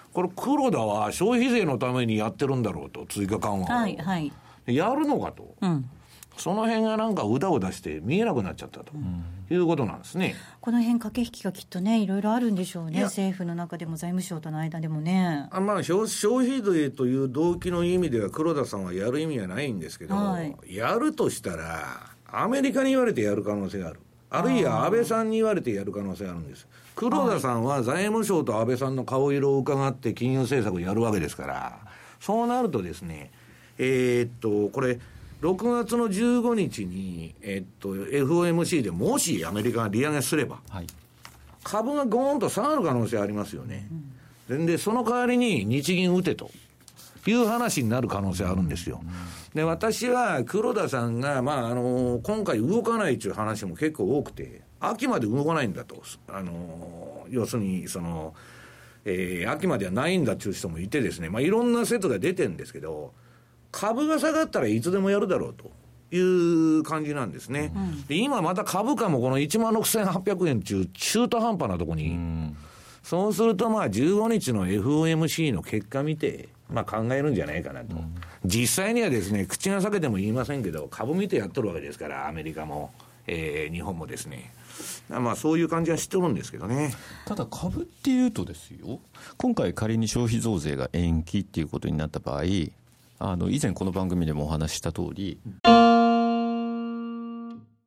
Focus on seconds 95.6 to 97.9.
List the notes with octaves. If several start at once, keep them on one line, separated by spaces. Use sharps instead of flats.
A#3 F4